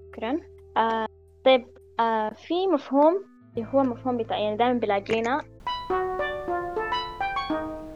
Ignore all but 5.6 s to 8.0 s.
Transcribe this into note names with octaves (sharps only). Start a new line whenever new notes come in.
B5
F#4
D5
F4
A4
B5
G5
C#6
D#4